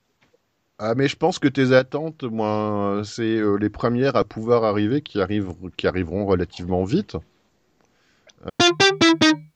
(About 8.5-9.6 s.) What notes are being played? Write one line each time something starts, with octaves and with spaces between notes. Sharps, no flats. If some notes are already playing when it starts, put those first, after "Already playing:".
F4
G4
E4
D#4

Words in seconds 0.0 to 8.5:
Ah mais je pense que tes attentes, moi, c'est euh, les premières à pouvoir arriver qui arrivent qui arriveront relativement vite.